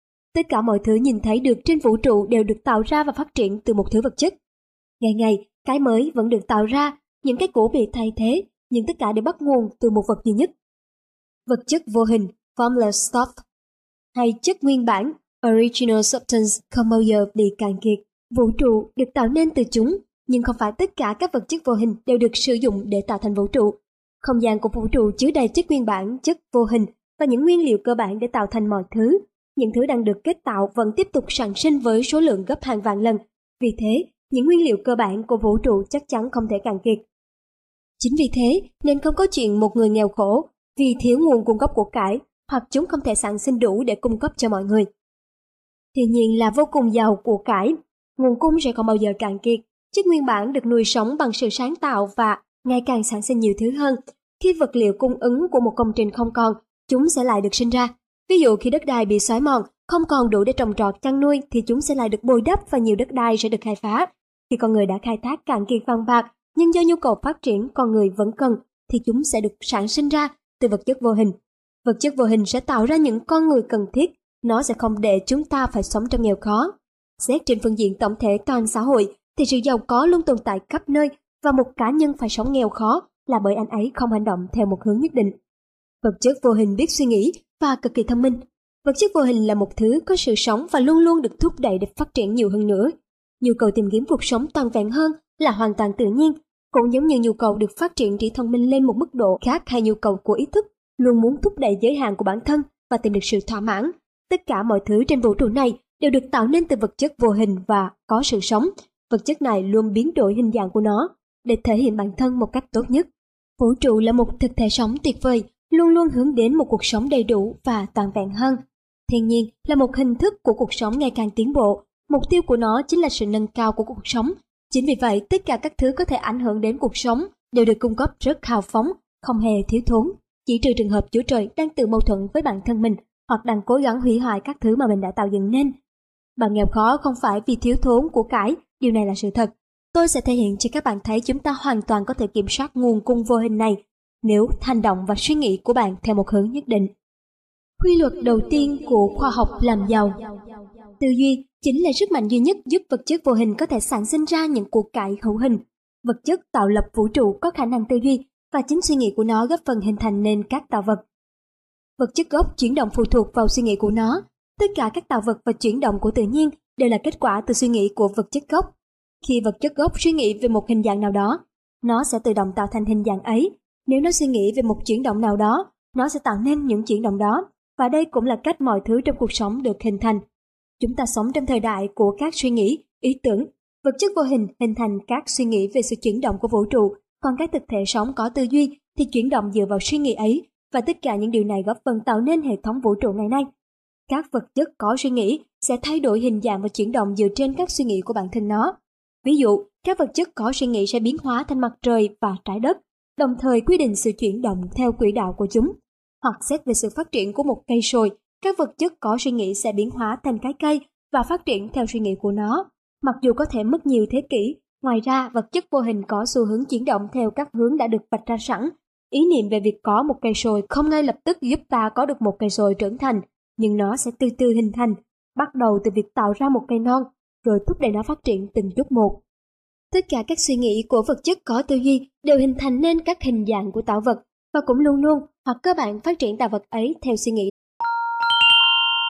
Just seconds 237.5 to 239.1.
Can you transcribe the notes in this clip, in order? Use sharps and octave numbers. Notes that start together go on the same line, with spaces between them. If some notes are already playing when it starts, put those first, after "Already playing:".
A#5 F6
A#5 F6
G7
F7
G7
C6 F6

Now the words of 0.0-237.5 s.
Tất cả mọi thứ nhìn thấy được trên vũ trụ đều được tạo ra và phát triển từ một thứ vật chất. Ngày ngày, cái mới vẫn được tạo ra, những cái cũ bị thay thế, nhưng tất cả đều bắt nguồn từ một vật duy nhất. Vật chất vô hình, formless stuff hay chất nguyên bản original substance không bao giờ bị cạn kiệt. Vũ trụ được tạo nên từ chúng, nhưng không phải tất cả các vật chất vô hình đều được sử dụng để tạo thành vũ trụ. Không gian của vũ trụ chứa đầy chất nguyên bản, chất vô hình và những nguyên liệu cơ bản để tạo thành mọi thứ. Những thứ đang được kết tạo vẫn tiếp tục sản sinh với số lượng gấp hàng vạn lần. Vì thế, những nguyên liệu cơ bản của vũ trụ chắc chắn không thể cạn kiệt. Chính vì thế nên không có chuyện một người nghèo khổ vì thiếu nguồn cung cấp của cải hoặc chúng không thể sản sinh đủ để cung cấp cho mọi người. Thiên nhiên là vô cùng giàu của cải, nguồn cung sẽ không bao giờ cạn kiệt, chất nguyên bản được nuôi sống bằng sự sáng tạo và ngày càng sản sinh nhiều thứ hơn. Khi vật liệu cung ứng của một công trình không còn, chúng sẽ lại được sinh ra. Ví dụ khi đất đai bị xói mòn, không còn đủ để trồng trọt chăn nuôi thì chúng sẽ lại được bồi đắp và nhiều đất đai sẽ được khai phá. Khi con người đã khai thác cạn kiệt vàng bạc, nhưng do nhu cầu phát triển con người vẫn cần, thì chúng sẽ được sản sinh ra từ vật chất vô hình Vật chất vô hình sẽ tạo ra những con người cần thiết, nó sẽ không để chúng ta phải sống trong nghèo khó. Xét trên phương diện tổng thể toàn xã hội, thì sự giàu có luôn tồn tại khắp nơi và một cá nhân phải sống nghèo khó là bởi anh ấy không hành động theo một hướng nhất định. Vật chất vô hình biết suy nghĩ và cực kỳ thông minh. Vật chất vô hình là một thứ có sự sống và luôn luôn được thúc đẩy để phát triển nhiều hơn nữa. Nhu cầu tìm kiếm cuộc sống toàn vẹn hơn là hoàn toàn tự nhiên, cũng giống như nhu cầu được phát triển trí thông minh lên một mức độ khác hay nhu cầu của ý thức luôn muốn thúc đẩy giới hạn của bản thân và tìm được sự thỏa mãn. Tất cả mọi thứ trên vũ trụ này đều được tạo nên từ vật chất vô hình và có sự sống. Vật chất này luôn biến đổi hình dạng của nó để thể hiện bản thân một cách tốt nhất. Vũ trụ là một thực thể sống tuyệt vời, luôn luôn hướng đến một cuộc sống đầy đủ và toàn vẹn hơn. Thiên nhiên là một hình thức của cuộc sống ngày càng tiến bộ, mục tiêu của nó chính là sự nâng cao của cuộc sống. Chính vì vậy, tất cả các thứ có thể ảnh hưởng đến cuộc sống đều được cung cấp rất hào phóng, không hề thiếu thốn. Chỉ trừ trường hợp Chúa Trời đang tự mâu thuẫn với bản thân mình hoặc đang cố gắng hủy hoại các thứ mà mình đã tạo dựng nên. Bạn nghèo khó không phải vì thiếu thốn của cải, điều này là sự thật. Tôi sẽ thể hiện cho các bạn thấy chúng ta hoàn toàn có thể kiểm soát nguồn cung vô hình này nếu hành động và suy nghĩ của bạn theo một hướng nhất định. Quy luật đầu tiên của khoa học làm giàu Tư duy chính là sức mạnh duy nhất giúp vật chất vô hình có thể sản sinh ra những cuộc cải hữu hình. Vật chất tạo lập vũ trụ có khả năng tư duy và chính suy nghĩ của nó góp phần hình thành nên các tạo vật. Vật chất gốc chuyển động phụ thuộc vào suy nghĩ của nó. Tất cả các tạo vật và chuyển động của tự nhiên đều là kết quả từ suy nghĩ của vật chất gốc. Khi vật chất gốc suy nghĩ về một hình dạng nào đó, nó sẽ tự động tạo thành hình dạng ấy. Nếu nó suy nghĩ về một chuyển động nào đó, nó sẽ tạo nên những chuyển động đó. Và đây cũng là cách mọi thứ trong cuộc sống được hình thành. Chúng ta sống trong thời đại của các suy nghĩ, ý tưởng. Vật chất vô hình hình thành các suy nghĩ về sự chuyển động của vũ trụ, còn các thực thể sống có tư duy thì chuyển động dựa vào suy nghĩ ấy và tất cả những điều này góp phần tạo nên hệ thống vũ trụ ngày nay. Các vật chất có suy nghĩ sẽ thay đổi hình dạng và chuyển động dựa trên các suy nghĩ của bản thân nó. Ví dụ, các vật chất có suy nghĩ sẽ biến hóa thành mặt trời và trái đất, đồng thời quy định sự chuyển động theo quỹ đạo của chúng. Hoặc xét về sự phát triển của một cây sồi, các vật chất có suy nghĩ sẽ biến hóa thành cái cây và phát triển theo suy nghĩ của nó. Mặc dù có thể mất nhiều thế kỷ, ngoài ra vật chất vô hình có xu hướng chuyển động theo các hướng đã được vạch ra sẵn Ý niệm về việc có một cây sồi không ngay lập tức giúp ta có được một cây sồi trưởng thành, nhưng nó sẽ từ từ hình thành, bắt đầu từ việc tạo ra một cây non, rồi thúc đẩy nó phát triển từng chút một. Tất cả các suy nghĩ của vật chất có tư duy đều hình thành nên các hình dạng của tạo vật và cũng luôn luôn hoặc cơ bản phát triển tạo vật ấy theo suy nghĩ